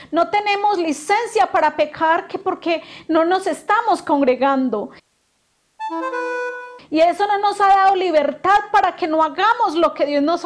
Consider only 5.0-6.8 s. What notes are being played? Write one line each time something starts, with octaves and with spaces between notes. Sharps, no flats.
A5
E4
C5
B4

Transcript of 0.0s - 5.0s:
No tenemos licencia para pecar que porque no nos estamos congregando.